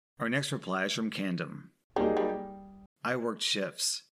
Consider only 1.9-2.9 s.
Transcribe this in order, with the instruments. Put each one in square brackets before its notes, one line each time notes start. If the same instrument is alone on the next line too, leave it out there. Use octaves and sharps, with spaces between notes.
[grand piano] F#3 A#3 D#4 G#4 [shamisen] G3
[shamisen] G3